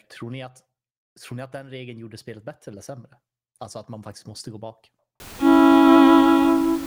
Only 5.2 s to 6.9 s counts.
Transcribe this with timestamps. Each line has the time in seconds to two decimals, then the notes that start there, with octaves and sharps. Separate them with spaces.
5.41 C#4 E4